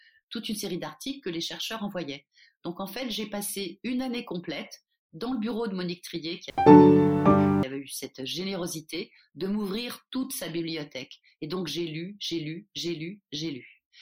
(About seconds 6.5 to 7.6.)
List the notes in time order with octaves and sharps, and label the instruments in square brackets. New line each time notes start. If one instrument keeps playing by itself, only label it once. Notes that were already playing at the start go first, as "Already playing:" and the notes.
[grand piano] G5
G2 D3 F#3 A4 A5
G2 D3 G3 D5 D6